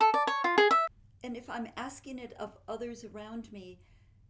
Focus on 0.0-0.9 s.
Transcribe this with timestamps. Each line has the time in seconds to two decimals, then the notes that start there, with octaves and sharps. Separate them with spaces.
0.01 A4
0.14 D5
0.27 C#5
0.44 F4
0.58 G#4
0.71 E5